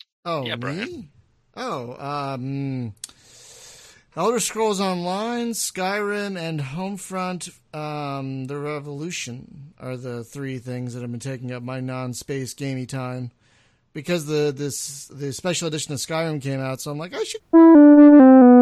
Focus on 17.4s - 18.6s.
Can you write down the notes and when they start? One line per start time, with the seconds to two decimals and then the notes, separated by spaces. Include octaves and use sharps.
17.53 E4
17.75 D4
17.97 D4
18.12 D4
18.19 C4
18.41 B3